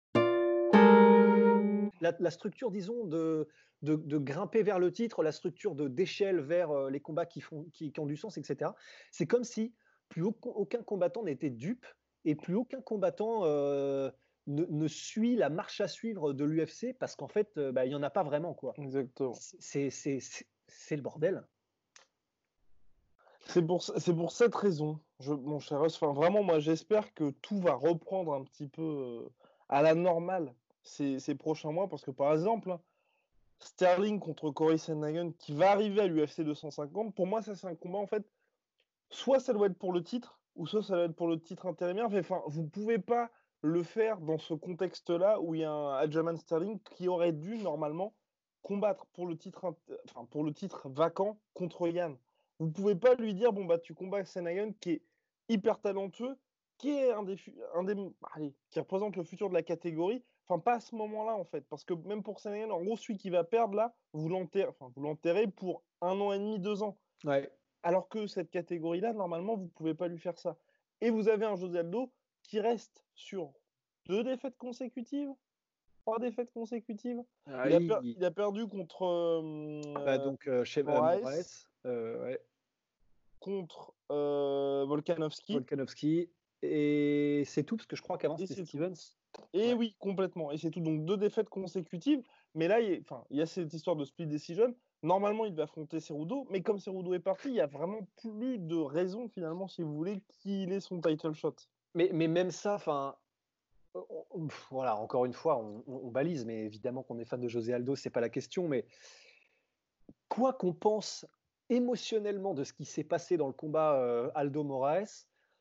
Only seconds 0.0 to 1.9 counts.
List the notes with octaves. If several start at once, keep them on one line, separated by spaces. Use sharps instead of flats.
F4 D5
G3 G#3 A4 A#4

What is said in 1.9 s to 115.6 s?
la, la structure, disons, de, de, de grimper vers le titre, la structure de d'échelle vers euh, les combats qui, font, qui, qui ont du sens, etc. C'est comme si plus aucun, combattant n'était dupe et plus aucun combattant euh, ne, ne suit la marche à suivre de l'UFC parce qu'en fait, euh, bah, il n'y en a pas vraiment. quoi. Exactement. C'est le bordel. C'est pour, pour cette raison, je, mon cher Russ, enfin, vraiment, moi, j'espère que tout va reprendre un petit peu à la normale ces, prochains mois, parce que, par exemple, hein, Sterling contre Corey Sandhagen, qui va arriver à l'UFC 250, pour moi, ça, c'est un combat, en fait, soit ça doit être pour le titre, ou soit ça doit être pour le titre intérimaire. Mais, Enfin, vous pouvez pas le faire dans ce contexte-là, où il y a un Aljamain Sterling qui aurait dû, normalement, combattre pour le titre, enfin, pour le titre vacant contre Yann. Vous pouvez pas lui dire bon bah tu combats Senagan qui est hyper talentueux, qui est un des, un des allez, qui représente le futur de la catégorie. Enfin pas à ce moment-là en fait, parce que même pour Senagan, en gros celui qui va perdre là, vous l'enterrez, enfin pour un an et demi, deux ans. Ouais. Alors que cette catégorie-là, normalement, vous pouvez pas lui faire ça. Et vous avez un José Aldo qui reste sur deux défaites consécutives, trois défaites consécutives. il, a per- il a perdu contre euh, Ah bah, donc euh, chez Moraes. Moraes, euh, ouais. contre euh, Volkanovski. Volkanovski. Et c'est tout, parce que je crois qu'avant c'était. Stevens. Et Ouais. oui, complètement. Et c'est tout. Donc deux défaites consécutives. Mais là, il y a, enfin, il y a cette histoire de split decision. Normalement, il va affronter Cerudo. Mais comme Cerudo est parti, il y a vraiment plus de raison, finalement, si vous voulez, qu'il ait son title shot. Mais, mais même ça, enfin. pff, Voilà, encore une fois, on, on- on balise, mais évidemment qu'on est fan de José Aldo, c'est pas la question. Mais quoi qu'on pense émotionnellement de ce qui s'est passé dans le combat euh, Aldo Moraes,